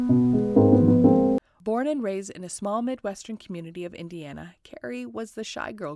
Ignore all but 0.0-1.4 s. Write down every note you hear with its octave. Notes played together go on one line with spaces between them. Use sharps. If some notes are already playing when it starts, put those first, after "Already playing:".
Already playing: B3
B2
G#3
G#2 A#3 C4
B3
F3
B3
G#3 A#3 C4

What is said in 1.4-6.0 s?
Born and raised in a small Midwestern community of Indiana, Kari was the shy girl